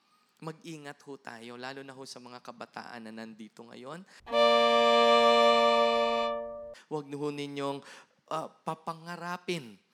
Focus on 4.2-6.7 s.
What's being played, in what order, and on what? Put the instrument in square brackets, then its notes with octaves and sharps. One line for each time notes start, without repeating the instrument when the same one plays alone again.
[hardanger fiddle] A#3 D5